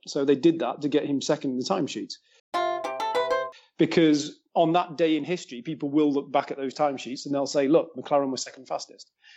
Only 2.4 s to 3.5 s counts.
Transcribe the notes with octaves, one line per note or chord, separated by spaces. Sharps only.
C3 F4
C3 G4
A4
C3 B4
C5